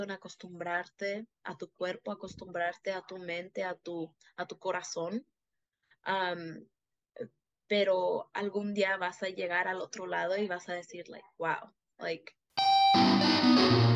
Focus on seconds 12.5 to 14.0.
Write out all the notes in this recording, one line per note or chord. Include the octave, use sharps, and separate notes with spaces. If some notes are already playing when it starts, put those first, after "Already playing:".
G5
G3 B3 E4
D#4 D5
B3
C4 C#4 F#4 G#4 C#5
A#2